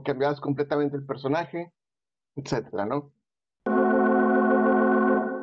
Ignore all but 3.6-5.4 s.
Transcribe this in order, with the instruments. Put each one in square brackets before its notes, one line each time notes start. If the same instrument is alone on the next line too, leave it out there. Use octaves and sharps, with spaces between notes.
[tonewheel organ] A3 C4 F#4